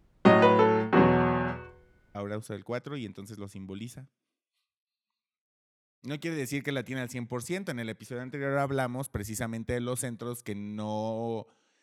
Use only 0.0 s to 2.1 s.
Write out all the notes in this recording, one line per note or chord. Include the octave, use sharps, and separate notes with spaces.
A2 F#3 D#5
B4
A4
E2 B2 F#3 F#4